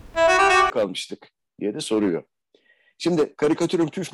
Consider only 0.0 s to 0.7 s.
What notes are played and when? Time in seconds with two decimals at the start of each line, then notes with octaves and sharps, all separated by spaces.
0.16 E4
0.28 F#4
0.38 G4
0.49 F#4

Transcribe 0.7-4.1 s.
kalmıştık diye de soruyor. Şimdi karikatürün püf